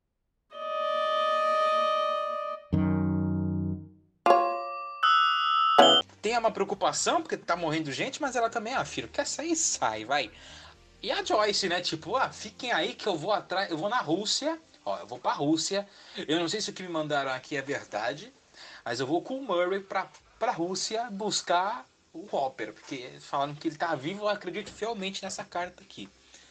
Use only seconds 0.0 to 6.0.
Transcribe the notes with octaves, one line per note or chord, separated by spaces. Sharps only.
D5 D#5
F#2 D#3
F4 C#5 D6
D#6 E6 F#6
C#3 E3 B3 F#7 G7